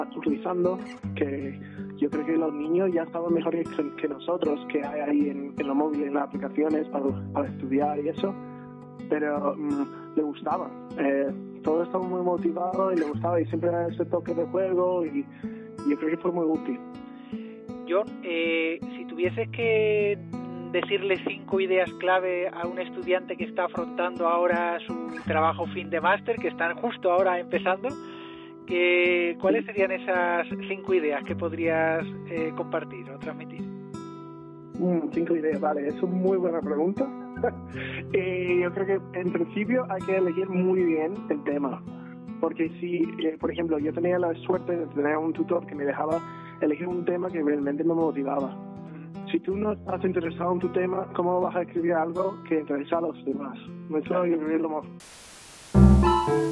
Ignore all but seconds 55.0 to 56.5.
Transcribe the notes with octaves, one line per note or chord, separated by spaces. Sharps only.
C#2 C3 G3
F4 A5 B5 E6
D3 E4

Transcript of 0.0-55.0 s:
utilizando, que yo creo que los niños ya estaban mejores que, nosotros, que hay ahí en, los móviles, en las aplicaciones para, estudiar y eso, pero mm, le gustaba. Eh, todos estaban muy motivados y le gustaba y siempre era ese toque de juego y, yo creo que fue muy útil. John, eh, si tuvieses que decirle cinco ideas clave a un estudiante que está afrontando ahora su trabajo fin de máster, que están justo ahora empezando, ¿Cuáles serían esas cinco ideas que podrías eh, compartir o transmitir? Mm, cinco ideas, vale, es una muy buena pregunta. Eh, yo creo que en principio hay que elegir muy bien el tema. Porque si, eh, por ejemplo, yo tenía la suerte de tener un tutor que me dejaba elegir un tema que realmente me motivaba. Si tú no estás interesado en tu tema, ¿cómo vas a escribir algo que interesa a los demás? Eso, es lo,